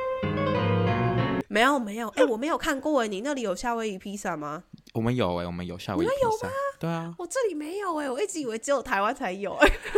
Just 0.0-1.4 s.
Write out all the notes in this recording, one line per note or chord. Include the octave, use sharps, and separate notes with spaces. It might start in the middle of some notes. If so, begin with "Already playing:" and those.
Already playing: C5
G2 D#3 G#3
C#5
C5
G#2 F3 A#3 B4
B1 A#2 F#3 F4
C#3 F#3 A3 C4